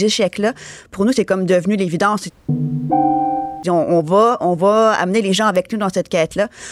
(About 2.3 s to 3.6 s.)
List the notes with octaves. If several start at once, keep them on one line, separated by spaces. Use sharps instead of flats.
D3 D#3 B3
D4 D#4 C5 F#5 G5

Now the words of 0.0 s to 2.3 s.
échecs-là. Pour nous, c'est comme devenu l'évidence.